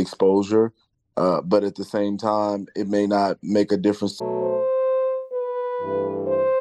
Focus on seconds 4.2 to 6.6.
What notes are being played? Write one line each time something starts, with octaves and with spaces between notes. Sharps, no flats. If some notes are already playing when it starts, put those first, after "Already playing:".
Already playing: B2 F#3 A3
C5
B4
G2 E3 A3
C5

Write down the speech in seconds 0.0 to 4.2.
exposure. Uh, but at the same time, it may not make a difference